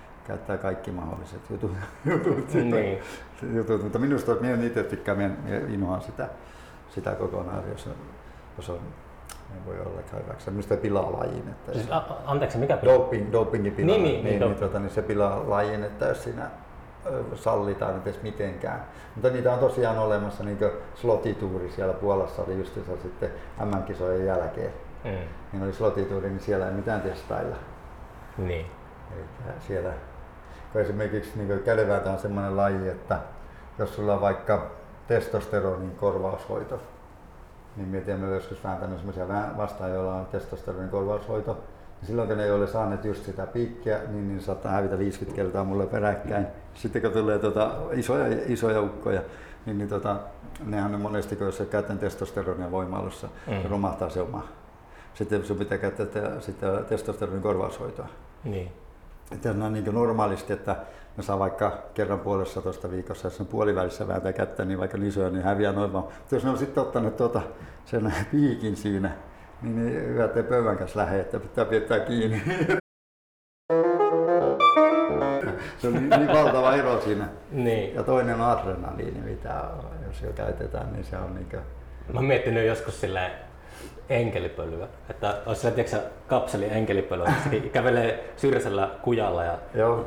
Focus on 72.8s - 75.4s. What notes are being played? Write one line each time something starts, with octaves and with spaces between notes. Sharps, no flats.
E3
F3
G#4
E3
F3
C#2
D6
D#4
E4
D2
C#3